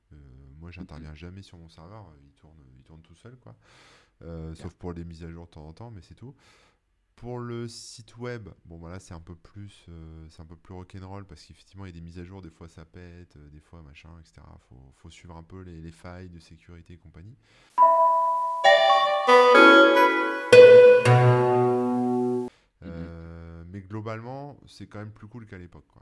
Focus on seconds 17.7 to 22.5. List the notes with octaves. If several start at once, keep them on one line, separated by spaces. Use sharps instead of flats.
E5 B5
D5 E5 G5 A#6
C#6
B3
C#4 E4 F#4 A4
B4
B4
B2